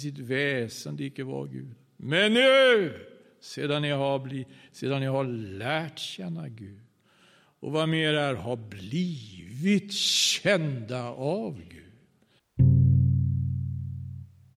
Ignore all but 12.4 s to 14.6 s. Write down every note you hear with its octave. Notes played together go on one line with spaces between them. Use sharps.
F#2 C3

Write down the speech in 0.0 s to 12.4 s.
sitt väsen icke var gudar. Men nu, sedan ni har, blivit, sedan ni har lärt känna Gud och vad mer är, har blivit kända av Gud.